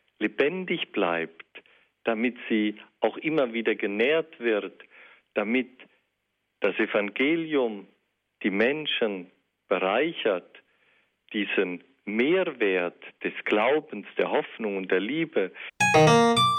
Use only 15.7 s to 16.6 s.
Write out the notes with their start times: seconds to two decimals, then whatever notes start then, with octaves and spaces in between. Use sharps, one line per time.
15.81 G#5
15.94 D#3
16.07 A#3
16.37 D6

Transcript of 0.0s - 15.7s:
lebendig bleibt, damit sie auch immer wieder genährt wird, damit das Evangelium die Menschen bereichert, diesen Mehrwert des Glaubens, der Hoffnung und der Liebe,